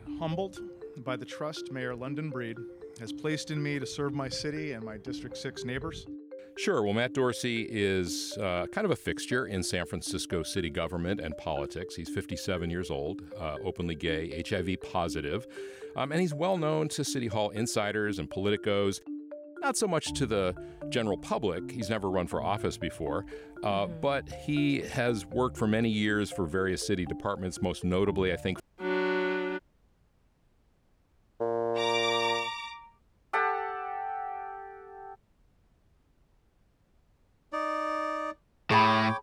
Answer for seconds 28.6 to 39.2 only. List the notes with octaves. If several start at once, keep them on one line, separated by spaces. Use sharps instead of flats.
F#3 D4
A#2
A#5 D6
G4 A4 F#5 A5
D#4 D5
A2 G#4 C#5 G5 A5 B5 D6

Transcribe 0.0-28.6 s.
humbled by the trust Mayor London Breed has placed in me to serve my city and my District 6 neighbors. Sure. Well, Matt Dorsey is uh, kind of a fixture in San Francisco city government and politics. He's 57 years old, uh, openly gay, HIV positive, um, and he's well known to City Hall insiders and politicos. Not so much to the general public. He's never run for office before, uh, mm-hmm. but he has worked for many years for various city departments, most notably, I think,